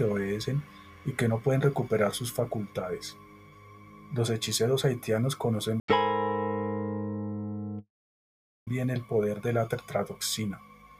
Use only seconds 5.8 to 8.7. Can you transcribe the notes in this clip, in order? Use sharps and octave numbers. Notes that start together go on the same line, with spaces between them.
G#2 A4 A#4 C5 G#5 B5